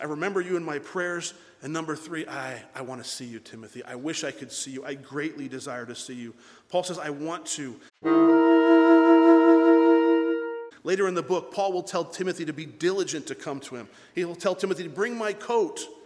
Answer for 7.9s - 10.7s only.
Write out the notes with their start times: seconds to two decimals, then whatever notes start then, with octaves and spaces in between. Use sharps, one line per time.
8.04 G#2 D#3 E4 D#5
8.28 A#4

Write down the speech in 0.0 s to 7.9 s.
I remember you in my prayers. And number three, I, I want to see you, Timothy. I wish I could see you. I greatly desire to see you. Paul says, I want to.